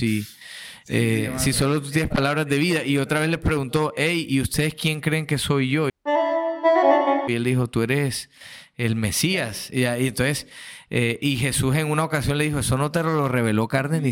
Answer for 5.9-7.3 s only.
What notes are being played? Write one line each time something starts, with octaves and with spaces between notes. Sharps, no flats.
D4
E4
E4
F#4
C#4
D4
C#4